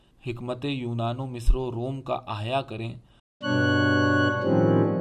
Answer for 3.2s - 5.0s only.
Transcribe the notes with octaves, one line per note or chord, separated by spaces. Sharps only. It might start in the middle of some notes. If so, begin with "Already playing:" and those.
G2 B2 D4 C#5 F#6
A2 D#3 F3 G3 C4 C#4